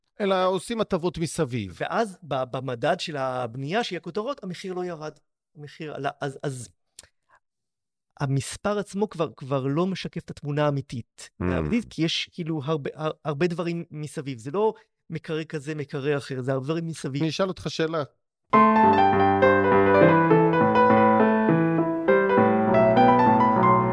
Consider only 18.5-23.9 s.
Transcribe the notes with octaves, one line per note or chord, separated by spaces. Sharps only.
A3 C6
A5
G2
A5
G5
G2
G5
G2 C5
B4
G2
B4
D5
E3 C5
B4
E3 A4
B4
A2
B4
A2
B4
A3
E3
E4
G3 C5
B4
A2
B1
E5
B3 G5
B5
A5
A2
B5
B1
C6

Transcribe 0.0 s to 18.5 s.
אלא עושים הטבות מסביב. ואז במדד של הבנייה שהיא הכותרות המחיר לא ירד. המחיר עלה אז אז. המספר עצמו כבר כבר לא משקף את התמונה האמיתית Mm. האמיתית, כי יש כאילו הרבה הר- הרבה דברים מסביב זה לא מקרה כזה מקרה אחר זה הרבה דברים מסביב אני אשאל אותך שאלה.